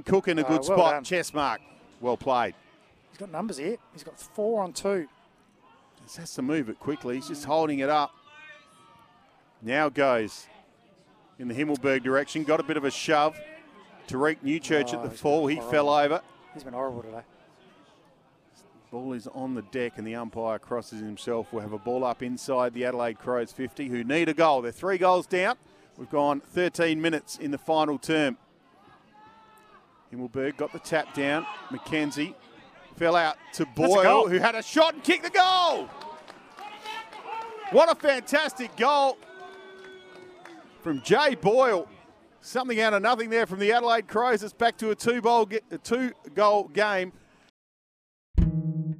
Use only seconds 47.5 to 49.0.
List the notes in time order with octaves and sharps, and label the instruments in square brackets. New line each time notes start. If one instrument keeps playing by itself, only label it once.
[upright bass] D#3 E3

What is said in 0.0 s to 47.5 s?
Cook in a Oh, good well spot. done. Chest mark. Well played. He's got numbers here. He's got four on two. Just has to move it quickly. He's just holding it up. Now goes in the Himmelberg direction. Got a bit of a shove. Tariek Newchurch Oh, at the oh, fall. He fell over. He's been horrible today. Ball is on the deck, and the umpire crosses himself. We'll have a ball up inside the Adelaide Crows 50, who need a goal. They're three goals down. We've gone 13 minutes in the final term. Himmelberg got the tap down. McKenzie fell out to Boyle, who had a shot and kicked the goal. What a fantastic goal from Jay Boyle. Something out of nothing there from the Adelaide Crows. It's back to a two, bowl, a two goal game.